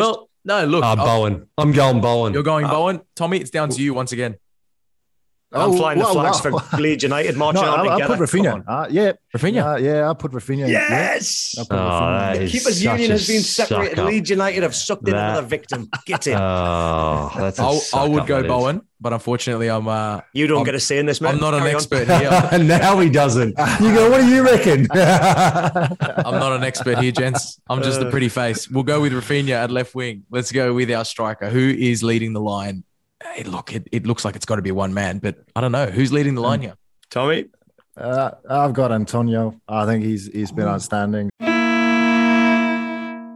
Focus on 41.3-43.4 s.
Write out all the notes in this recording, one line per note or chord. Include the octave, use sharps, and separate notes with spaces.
A#3 E4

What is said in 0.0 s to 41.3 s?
Well, no, look. I'll- Bowen. I'm going Bowen. You're going Uh, Bowen. Tommy, it's down to you once again. I'm Oh, flying the wow, flags wow. for Leeds United No, marching on I'll, I'll put Come Raphinha. on. Uh, yeah, Raphinha. uh, yeah, I'll put Raphinha. in. Yeah, Yes. I'll put Oh, Raphinha. that in. is Keepers Union has been separated. Leeds United have sucked in another victim. Get it. Oh, that's a I, I would go that is. Bowen. But unfortunately, I'm. Uh, you don't I'm, get a say in this, man. I'm not an expert here. now he doesn't. You go. What do you reckon? I'm not an expert here, gents. I'm just a pretty face. We'll go with Raphinha at left wing. Let's go with our striker. Who is leading the line? Hey, look, it, it looks like it's got to be one man, but I don't know who's leading the line here. Tommy. Uh, I've got Antonio. I think he's he's been outstanding.